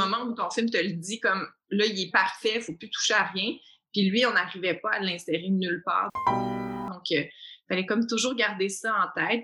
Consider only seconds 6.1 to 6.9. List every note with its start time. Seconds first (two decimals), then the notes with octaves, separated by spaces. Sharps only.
6.15 C6
6.27 B1 B2 G3 G5 B5